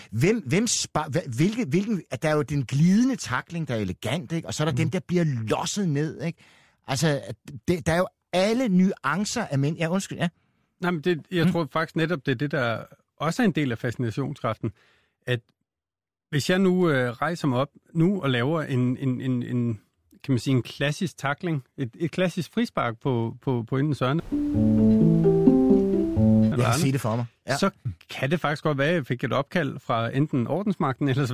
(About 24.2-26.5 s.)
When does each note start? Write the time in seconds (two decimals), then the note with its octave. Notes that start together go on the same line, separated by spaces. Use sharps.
24.32 D4
24.54 A2
24.78 A3
25.01 E3
25.24 G4
25.46 C4
25.70 G3
25.93 E4
26.16 A2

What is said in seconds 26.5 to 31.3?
eller Arne, se det for mig. Ja. så kan det faktisk godt være, at jeg fik et opkald fra enten ordensmagten, eller så